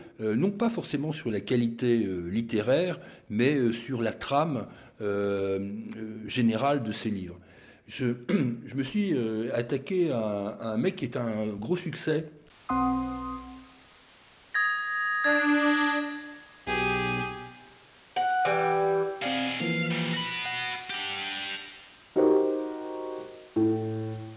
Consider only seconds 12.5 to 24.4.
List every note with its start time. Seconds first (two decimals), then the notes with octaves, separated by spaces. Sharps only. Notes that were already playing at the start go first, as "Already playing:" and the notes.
12.69 B1 C4 F#5 C6 D#6
14.54 D#6 G#6 A#6
15.24 D4 G#6
16.67 B1 G4 G#4
18.16 F#5
18.45 E3 G3
19.22 B2 C4 G#4 D5 F5
19.60 E3 F3 A#3 F5
19.91 A#2 G3
20.13 F#4 B5
20.46 F#5
20.90 D4 G4
22.16 D#4 F#4 G4 A#4 C5
23.56 A2